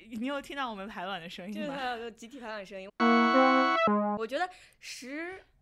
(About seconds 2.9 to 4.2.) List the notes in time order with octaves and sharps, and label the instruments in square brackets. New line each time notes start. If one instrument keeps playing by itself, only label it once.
[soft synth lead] A#3 [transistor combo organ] E4 F#5 C#6
[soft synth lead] C4
E5
G#3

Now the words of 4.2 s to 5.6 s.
我觉得十